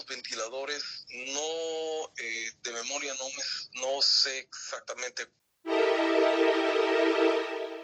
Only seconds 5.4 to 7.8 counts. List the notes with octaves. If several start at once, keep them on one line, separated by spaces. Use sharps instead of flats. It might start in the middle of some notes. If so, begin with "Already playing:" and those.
E4 G4 A4 A#4 D#5 E5